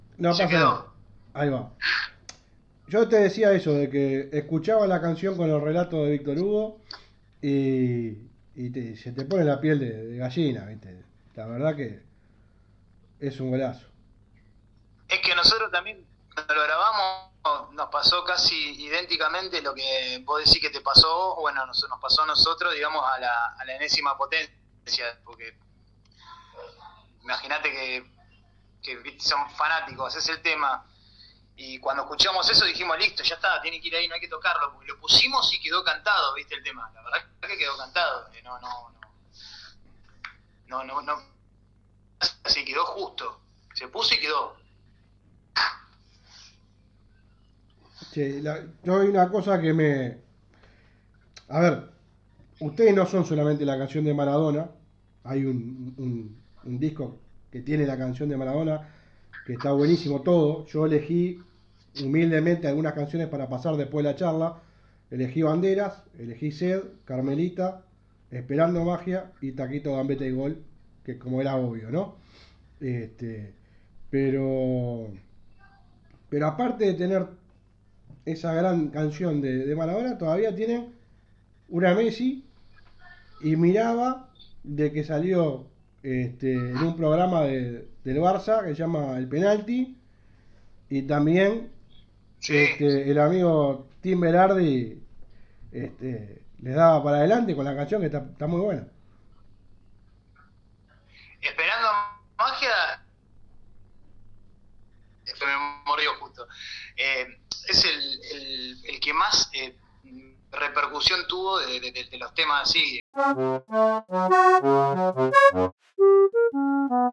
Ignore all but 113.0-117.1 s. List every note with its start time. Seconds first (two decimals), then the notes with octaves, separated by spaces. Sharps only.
113.16 C#4
113.34 C3
113.71 A3
114.11 F#3
114.30 F#4
114.61 C#3
114.93 F#3
115.15 C3
115.33 C#5
115.51 F#2
115.99 G4
116.33 A#4
116.53 C#4
116.89 B3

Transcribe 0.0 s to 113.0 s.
no pasa. Ahí va. Yo te decía eso, de que escuchaba la canción con el relato de Víctor Hugo y, y te- se te pone la piel de, gallina, ¿viste? La verdad que es un golazo. Es que nosotros también, cuando lo grabamos, nos pasó casi idénticamente lo que vos decís que te pasó, bueno, nos, nos pasó a nosotros, digamos, a la, a la enésima potencia, porque imagínate que, que son fanáticos, es el tema. Y cuando escuchamos eso dijimos, listo, ya está, tiene que ir ahí, no hay que tocarlo, lo pusimos y quedó cantado, viste el tema. La verdad que quedó cantado, eh, no, no, no. No, no, no. Así quedó justo. Se puso y quedó. Che, la- yo hay una cosa que me... A ver, ustedes no son solamente la canción de Maradona, hay un, un- un disco que tiene la canción de Maradona, que está buenísimo todo. Yo elegí humildemente algunas canciones para pasar después de la charla. Elegí Banderas, elegí Sed, Carmelita, Esperando Magia y Taquito Gambeta y Gol, que como era obvio, ¿no? Este, pero, pero aparte de tener esa gran canción de, de Maradona, todavía tienen una Messi y miraba de que salió este, en un programa de, del Barça que se llama El Penalti y también Sí. este, el amigo Tim Berardi este, les daba para adelante con la canción que está, está muy buena. Esperando magia. Se me mordió justo. Eh, es el, el, el que más eh, repercusión tuvo de, de- de- de los temas así.